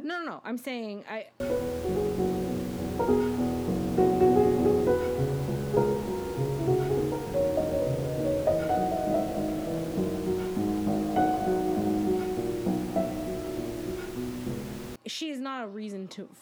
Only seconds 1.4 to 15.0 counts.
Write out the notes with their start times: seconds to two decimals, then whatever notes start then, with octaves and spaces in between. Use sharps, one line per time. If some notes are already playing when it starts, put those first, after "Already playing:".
Already playing: B2 C#5
1.50 B4
1.58 E2
1.84 F#1 F#4
1.96 G#4
2.17 F#1 F#4
2.48 B2
2.78 E2
2.99 A#4
3.08 B2 G#4
3.38 E2
3.68 F#1
3.97 F#1 F#4
4.20 F#4
4.27 B2
4.36 G#4
4.43 F#4
4.58 E2
4.65 G#4
4.87 F#3 B4
5.18 C#3
5.48 C#2
5.73 G#4
5.77 C#2 A#4
6.07 F#3
6.37 C#3
6.59 E4
6.67 C#3 F#4
6.89 G#4
6.97 D#2
7.12 A#4
7.26 E1
7.34 C#5
7.57 E1 D#5
7.71 C#5
7.80 B4
7.86 C#3
8.03 B4
8.17 D#2
8.24 C#5
8.47 E3 D#5
8.69 F#5
8.77 F#2
8.91 E5
9.07 G#1
9.14 E5
9.37 G#1
9.67 E3
9.97 F#2
10.26 F#3
10.57 G#2
10.86 G#1
11.16 G#1 F#5
11.46 F#3
11.77 G#2
12.06 F#3
12.37 A#2
12.66 B1
12.96 B1 E5
13.26 F#3
13.57 A#2
13.86 F#3
14.16 B2
14.46 C#2